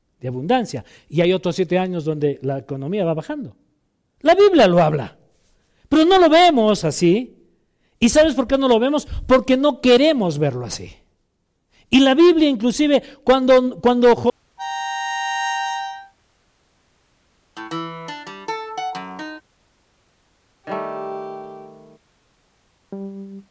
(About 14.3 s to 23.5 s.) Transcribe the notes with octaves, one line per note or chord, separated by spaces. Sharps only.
G5 A#5
A2
E3
D4
G3
A4
F#5
F#2
D#4
D#3 G3 A3 G4
G3